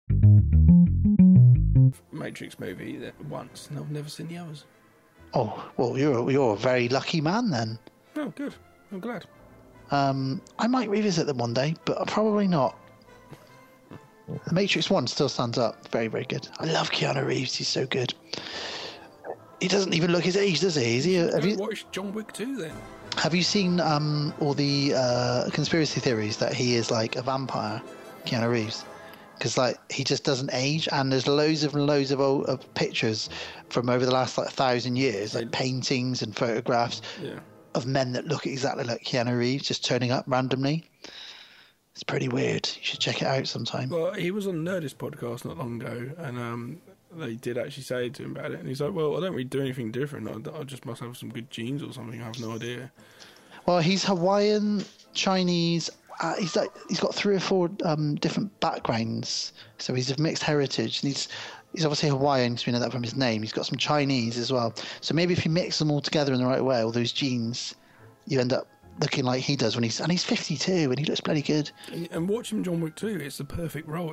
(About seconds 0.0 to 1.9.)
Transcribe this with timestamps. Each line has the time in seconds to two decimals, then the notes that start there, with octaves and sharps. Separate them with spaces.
0.10 G1
0.23 G#2
0.38 D1
0.53 D#2
0.68 F3
0.86 F1
1.05 G#3
1.19 F#3
1.35 B2
1.55 G#1
1.75 C3